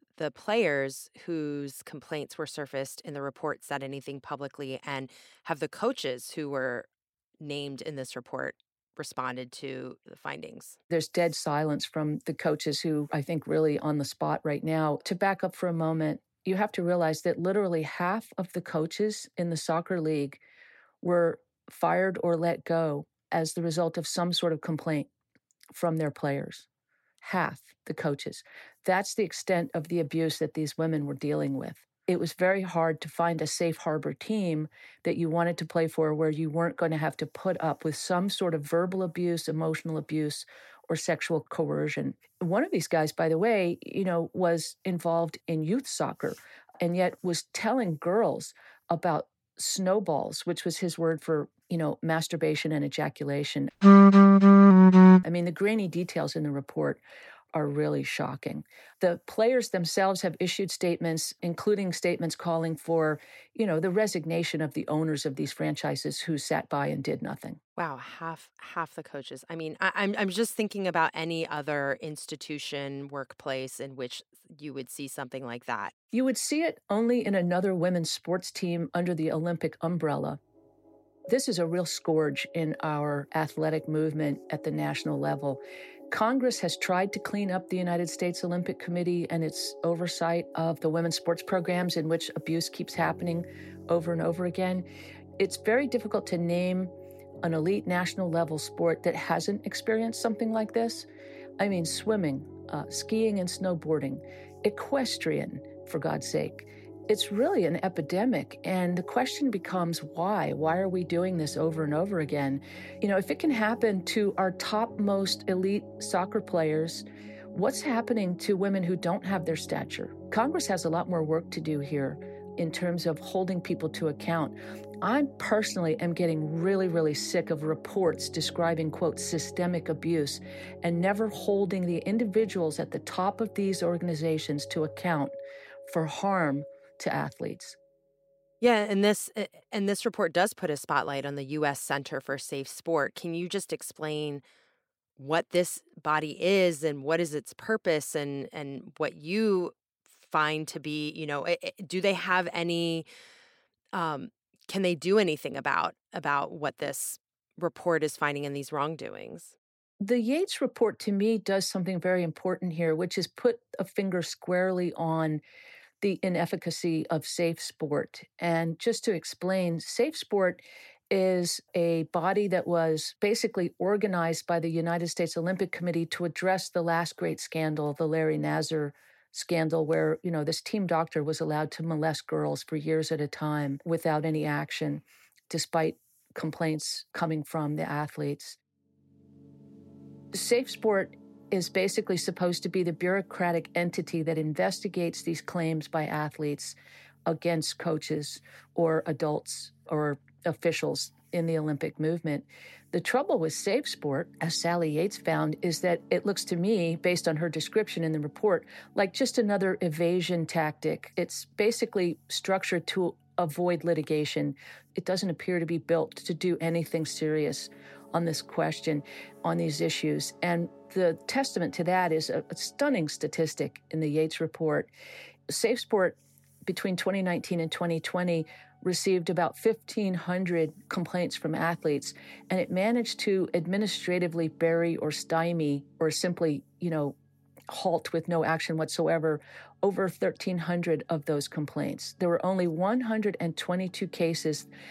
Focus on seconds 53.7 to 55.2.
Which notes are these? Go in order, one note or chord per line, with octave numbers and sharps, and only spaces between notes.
G3
G3
G3
F#3
F#3